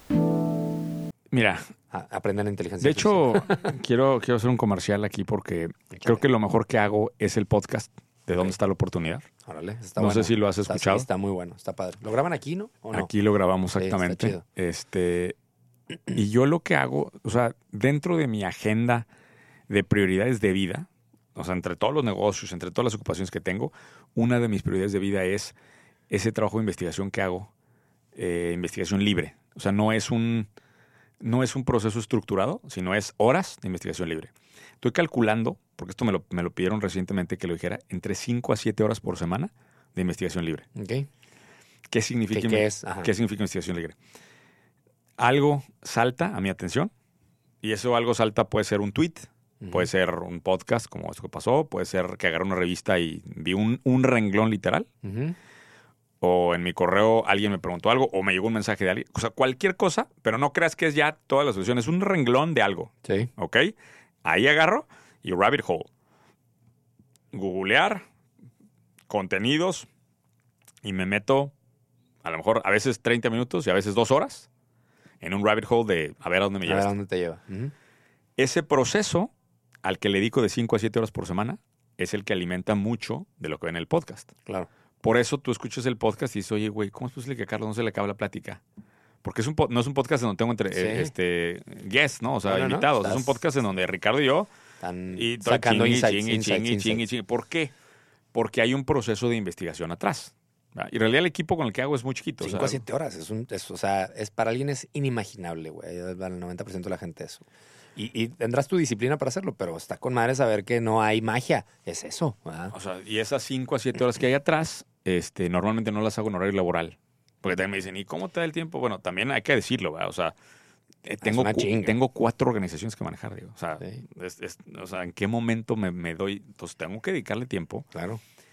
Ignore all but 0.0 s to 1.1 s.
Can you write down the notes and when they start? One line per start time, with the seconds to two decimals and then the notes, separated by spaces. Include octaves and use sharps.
0.10 E3 A3 B3 D4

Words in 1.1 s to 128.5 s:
Mira, A- aprender inteligencia de hecho, quiero, quiero hacer un comercial aquí porque creo que lo mejor que hago es el podcast de dónde está la oportunidad. Órale, está no bueno. sé si lo has Está- sí, escuchado. Está, muy bueno, está padre. ¿Lo graban aquí, no? ¿O no? Aquí lo grabamos está exactamente. este, y yo lo que hago, o sea, dentro de mi agenda de prioridades de vida, o sea, entre todos los negocios, entre todas las ocupaciones que tengo, una de mis prioridades de vida es ese trabajo de investigación que hago, eh, investigación libre. O sea, no es un no es un proceso estructurado, sino es horas de investigación libre. Estoy calculando, porque esto me lo, me lo pidieron recientemente que lo dijera, entre 5 a 7 horas por semana de investigación libre. Ok. ¿Qué significa, ¿Qué- qué es? Ajá. ¿Qué significa investigación libre? Algo salta a mi atención y eso algo salta puede ser un tweet, puede ser un podcast como esto que pasó, puede ser que agarré una revista y vi un, un renglón literal. O en mi correo alguien me preguntó algo o me llegó un mensaje de alguien, o sea, cualquier cosa, pero no creas que es ya toda la solución, es un renglón de algo, Sí. ¿ok? Ahí agarro y rabbit hole. Googlear contenidos y me meto a lo mejor a veces 30 minutos y a veces dos horas en un rabbit hole de a ver a dónde me A ver lleva. a dónde te lleva. Ese proceso al que le dedico de 5 a 7 horas por semana es el que alimenta mucho de lo que ven en el podcast. Claro. Por eso tú escuchas el podcast y dices, oye, güey, ¿cómo es posible que a Carlos no se le acabe la plática? Porque es un no es un podcast en donde tengo entre Sí. eh, este guests, ¿no? O sea, No, no, no, invitados. Es estás- un podcast en donde Ricardo y yo Están y sacando chingue, insights, chingue, insights, chingue, insights. chingue. ¿Por qué? Porque hay un proceso de investigación atrás. ¿verdad? Y en realidad el equipo con el que hago es muy chiquito. o sea, 5 a 7 horas. Es un, es- o sea, es, para alguien es inimaginable, güey. El 90% de la gente eso. Y, y tendrás tu disciplina para hacerlo, pero está con madre saber que no hay magia. Es eso. ¿verdad? O sea, y esas 5 a 7 horas que hay atrás, este, normalmente no las hago en horario laboral. Porque también me dicen, ¿y cómo te da el tiempo? Bueno, también hay que decirlo, ¿verdad? O sea, eh, tengo, cu- chinga. tengo cuatro organizaciones que manejar, digo. O sea, Sí. es- es- o sea, ¿en qué momento me, me doy? Entonces, tengo que dedicarle tiempo Claro.